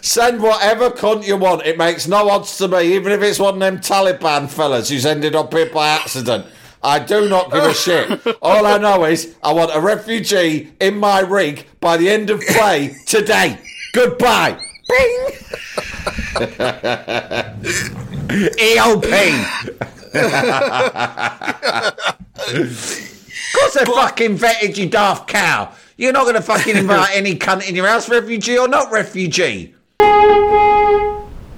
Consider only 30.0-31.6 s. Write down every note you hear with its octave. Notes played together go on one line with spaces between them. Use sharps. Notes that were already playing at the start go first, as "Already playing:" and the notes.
Already playing: G#4
G#4